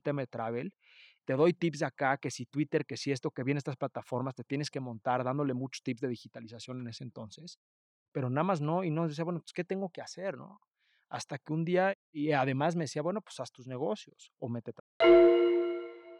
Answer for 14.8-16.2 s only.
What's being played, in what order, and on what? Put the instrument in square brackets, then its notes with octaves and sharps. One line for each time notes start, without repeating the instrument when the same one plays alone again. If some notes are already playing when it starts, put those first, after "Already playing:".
[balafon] F4 A#4 E5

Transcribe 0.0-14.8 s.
tema de travel, te doy tips de acá, que si Twitter, que si esto, que vienen estas plataformas, te tienes que montar, dándole muchos tips de digitalización en ese entonces pero nada más no, y no decía, bueno, pues, ¿qué tengo que hacer, no? Hasta que un día, y además me decía, bueno, pues haz tus negocios, o métete